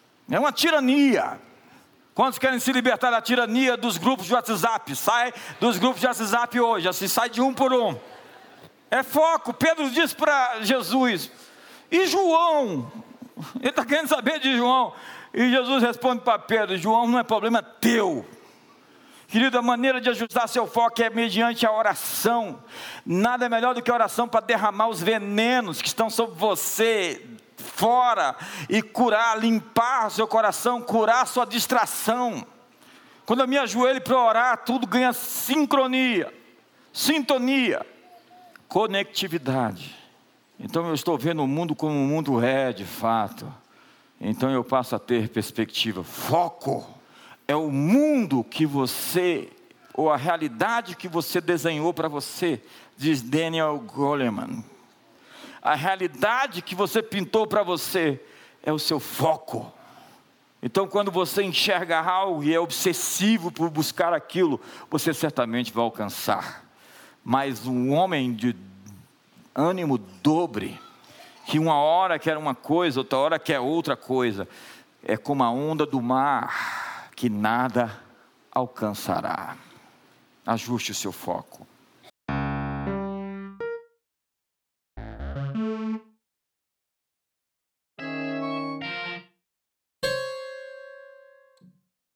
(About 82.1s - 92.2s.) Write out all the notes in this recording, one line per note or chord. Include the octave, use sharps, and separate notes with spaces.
C#2
G3
A#4
A1
C#2
C#3
A3
D#3 C#4 G#4 E5
C#6
F3 A#4 F5
C5 C#5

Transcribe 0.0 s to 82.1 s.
É uma tirania. Quantos querem se libertar da tirania dos grupos de WhatsApp? Sai dos grupos de WhatsApp hoje, assim, sai de um por um. É foco. Pedro diz para Jesus: E João? Ele está querendo saber de João. E Jesus responde para Pedro: João não é problema teu. Querido, a maneira de ajustar seu foco é mediante a oração. Nada é melhor do que a oração para derramar os venenos que estão sobre você, fora, e curar, limpar seu coração, curar sua distração. Quando eu me ajoelho para orar, tudo ganha sincronia, sintonia, conectividade. Então eu estou vendo o mundo como o mundo é de fato. Então eu passo a ter perspectiva, foco é o mundo que você, ou a realidade que você desenhou para você, diz Daniel Goleman. A realidade que você pintou para você é o seu foco. Então, quando você enxerga algo e é obsessivo por buscar aquilo, você certamente vai alcançar. Mas um homem de ânimo dobre, que uma hora quer uma coisa, outra hora quer outra coisa, é como a onda do mar que nada alcançará. Ajuste o seu foco.